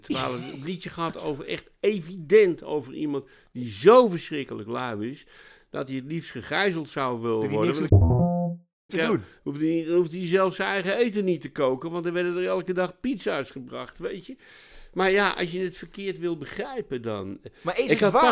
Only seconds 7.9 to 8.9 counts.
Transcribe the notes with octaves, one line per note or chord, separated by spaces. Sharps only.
G2
E2
B2
F3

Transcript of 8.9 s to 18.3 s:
dan doen. Hoeft hij, dan hoeft hij zelf zijn eigen eten niet te koken, want dan werden er elke dag pizza's gebracht, weet je. Maar ja, als je het verkeerd wil begrijpen, dan. Maar is Ik had waar?